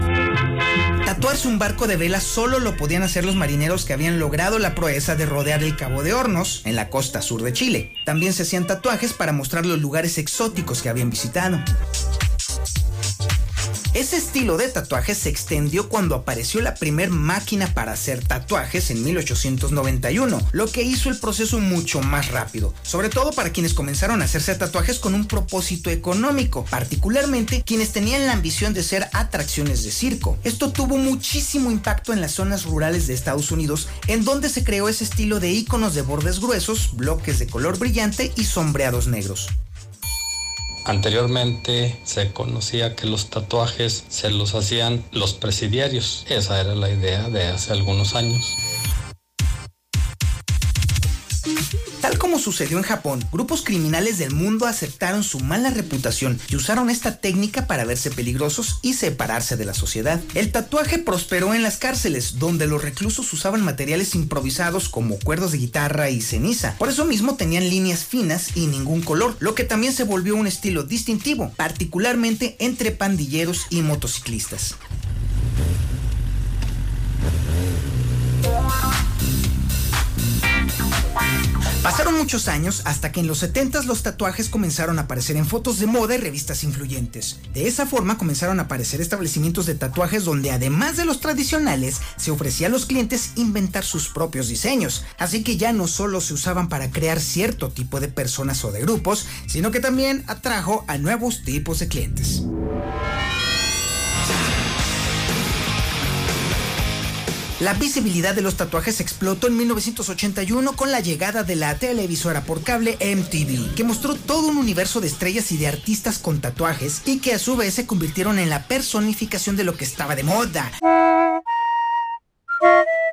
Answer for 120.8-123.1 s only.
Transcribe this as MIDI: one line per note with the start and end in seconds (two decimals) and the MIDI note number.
120.81 121.36 64
120.81 121.36 78
121.46 122.14 82
122.49 122.60 89
122.61 122.79 65
122.61 122.79 75
122.61 122.79 77
122.61 122.79 85
122.84 123.08 76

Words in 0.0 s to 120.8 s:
Tatuarse un barco de vela solo lo podían hacer los marineros que habían logrado la proeza de rodear el Cabo de Hornos, en la costa sur de Chile. También se hacían tatuajes para mostrar los lugares exóticos que habían visitado. Ese estilo de tatuajes se extendió cuando apareció la primer máquina para hacer tatuajes en 1891, lo que hizo el proceso mucho más rápido, sobre todo para quienes comenzaron a hacerse tatuajes con un propósito económico, particularmente quienes tenían la ambición de ser atracciones de circo. Esto tuvo muchísimo impacto en las zonas rurales de Estados Unidos, en donde se creó ese estilo de iconos de bordes gruesos, bloques de color brillante y sombreados negros. Anteriormente se conocía que los tatuajes se los hacían los presidiarios. Esa era la idea de hace algunos años. Tal como sucedió en Japón, grupos criminales del mundo aceptaron su mala reputación y usaron esta técnica para verse peligrosos y separarse de la sociedad. El tatuaje prosperó en las cárceles, donde los reclusos usaban materiales improvisados como cuerdas de guitarra y ceniza. Por eso mismo tenían líneas finas y ningún color, lo que también se volvió un estilo distintivo, particularmente entre pandilleros y motociclistas. Pasaron muchos años hasta que en los 70 los tatuajes comenzaron a aparecer en fotos de moda y revistas influyentes. De esa forma comenzaron a aparecer establecimientos de tatuajes donde además de los tradicionales se ofrecía a los clientes inventar sus propios diseños. Así que ya no solo se usaban para crear cierto tipo de personas o de grupos, sino que también atrajo a nuevos tipos de clientes. La visibilidad de los tatuajes explotó en 1981 con la llegada de la televisora por cable MTV, que mostró todo un universo de estrellas y de artistas con tatuajes y que a su vez se convirtieron en la personificación de lo que estaba de moda,